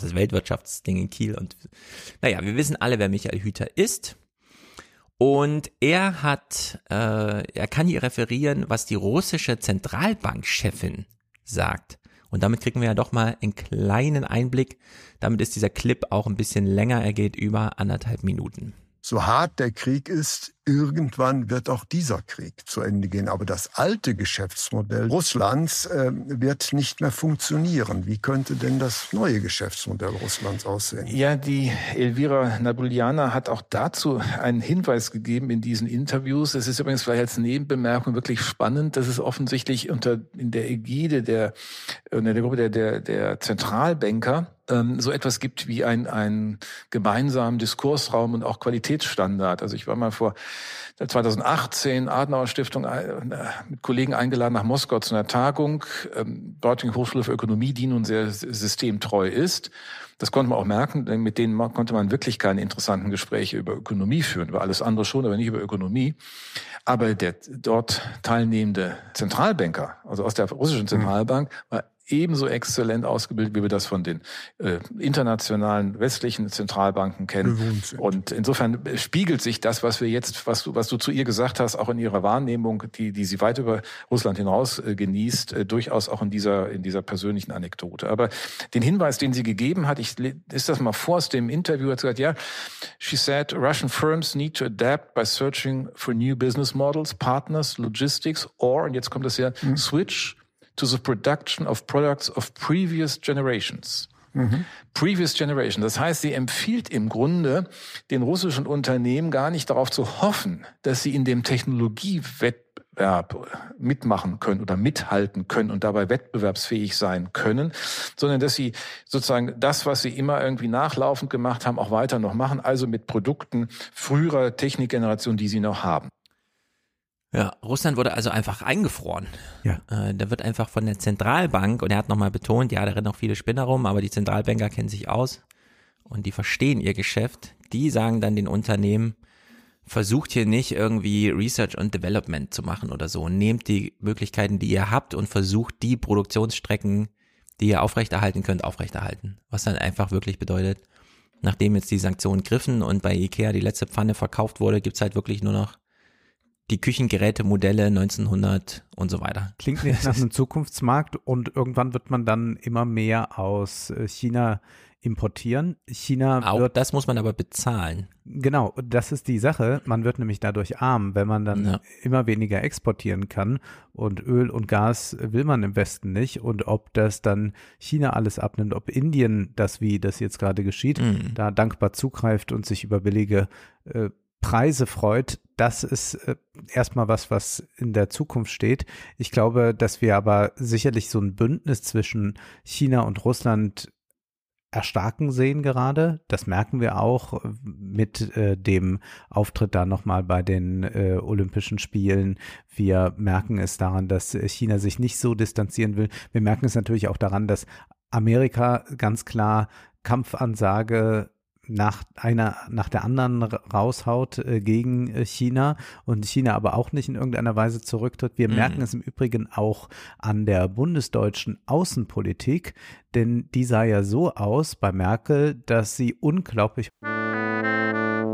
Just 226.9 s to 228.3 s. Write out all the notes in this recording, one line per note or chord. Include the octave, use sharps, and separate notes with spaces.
A2 D4
B3
C4
D4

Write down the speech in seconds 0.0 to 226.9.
das Weltwirtschaftsding in Kiel und naja, wir wissen alle, wer Michael Hüter ist. Und er hat, äh, er kann hier referieren, was die russische Zentralbankchefin sagt. Und damit kriegen wir ja doch mal einen kleinen Einblick. Damit ist dieser Clip auch ein bisschen länger. Er geht über anderthalb Minuten. So hart der Krieg ist, irgendwann wird auch dieser Krieg zu Ende gehen. Aber das alte Geschäftsmodell Russlands äh, wird nicht mehr funktionieren. Wie könnte denn das neue Geschäftsmodell Russlands aussehen? Ja, die Elvira Nabuliana hat auch dazu einen Hinweis gegeben in diesen Interviews. Es ist übrigens vielleicht als Nebenbemerkung wirklich spannend, dass es offensichtlich unter in der Ägide der, in der Gruppe der, der, der Zentralbanker ähm, so etwas gibt wie ein, ein gemeinsamen Diskursraum und auch Qualitätsstandard. Also ich war mal vor 2018 Adenauer Stiftung äh, mit Kollegen eingeladen nach Moskau zu einer Tagung, ähm, dortigen Hochschule für Ökonomie, die nun sehr systemtreu ist. Das konnte man auch merken, denn mit denen konnte man wirklich keine interessanten Gespräche über Ökonomie führen, über alles andere schon, aber nicht über Ökonomie. Aber der dort teilnehmende Zentralbanker, also aus der russischen Zentralbank, war ebenso exzellent ausgebildet, wie wir das von den äh, internationalen westlichen Zentralbanken kennen. Und insofern spiegelt sich das, was wir jetzt, was du, was du zu ihr gesagt hast, auch in ihrer Wahrnehmung, die, die sie weit über Russland hinaus äh, genießt, äh, durchaus auch in dieser, in dieser persönlichen Anekdote. Aber den Hinweis, den sie gegeben hat, ich ist das mal vor aus dem Interview, hat sie gesagt, ja, she said, Russian firms need to adapt by searching for new business models, partners, logistics, or, und jetzt kommt das ja, mhm. switch to the production of products of previous generations. Mhm. Previous Generation. Das heißt, sie empfiehlt im Grunde den russischen Unternehmen gar nicht darauf zu hoffen, dass sie in dem Technologiewettbewerb mitmachen können oder mithalten können und dabei wettbewerbsfähig sein können, sondern dass sie sozusagen das, was sie immer irgendwie nachlaufend gemacht haben, auch weiter noch machen, also mit Produkten früherer Technikgeneration, die sie noch haben. Ja, Russland wurde also einfach eingefroren. Ja. Äh, da wird einfach von der Zentralbank, und er hat nochmal betont, ja, da rennen noch viele Spinner rum, aber die Zentralbanker kennen sich aus und die verstehen ihr Geschäft. Die sagen dann den Unternehmen, versucht hier nicht irgendwie Research und Development zu machen oder so. Nehmt die Möglichkeiten, die ihr habt und versucht die Produktionsstrecken, die ihr aufrechterhalten könnt, aufrechterhalten. Was dann einfach wirklich bedeutet, nachdem jetzt die Sanktionen griffen und bei Ikea die letzte Pfanne verkauft wurde, gibt's halt wirklich nur noch die Küchengerätemodelle 1900 und so weiter. Klingt nicht nach einem Zukunftsmarkt und irgendwann wird man dann immer mehr aus äh, China importieren. China Auch wird, das muss man aber bezahlen. Genau, das ist die Sache. Man wird nämlich dadurch arm, wenn man dann Ja. immer weniger exportieren kann. Und Öl und Gas will man im Westen nicht. Und ob das dann China alles abnimmt, ob Indien das, wie das jetzt gerade geschieht, Mhm. da dankbar zugreift und sich über billige äh, Preise freut, das ist äh, erstmal was, was in der Zukunft steht. Ich glaube, dass wir aber sicherlich so ein Bündnis zwischen China und Russland erstarken sehen gerade. Das merken wir auch äh, mit äh, dem Auftritt da nochmal bei den äh, Olympischen Spielen. Wir merken es daran, dass China sich nicht so distanzieren will. Wir merken es natürlich auch daran, dass Amerika ganz klar Kampfansage nach einer nach der anderen ra- raushaut äh, gegen äh, China und China aber auch nicht in irgendeiner Weise zurücktritt. Wir Mhm. merken es im Übrigen auch an der bundesdeutschen Außenpolitik, denn die sah ja so aus bei Merkel, dass sie unglaublich